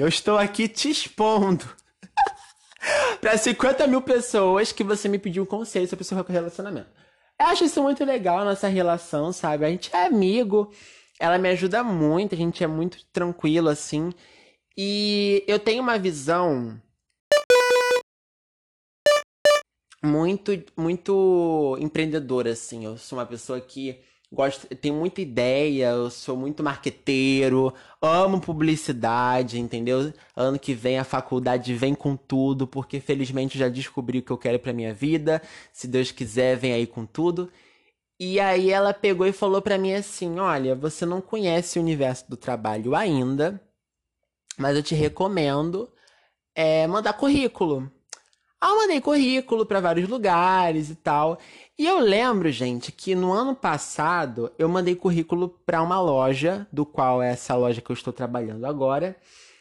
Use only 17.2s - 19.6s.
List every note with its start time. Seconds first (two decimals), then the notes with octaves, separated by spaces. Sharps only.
17.32 D5
17.50 B4
19.06 D5
19.45 D5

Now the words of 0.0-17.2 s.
Eu estou aqui te expondo. para 50 mil pessoas que você me pediu um conselho sobre o seu relacionamento. Eu acho isso muito legal, nossa relação, sabe? A gente é amigo, ela me ajuda muito, a gente é muito tranquilo, assim. E eu tenho uma visão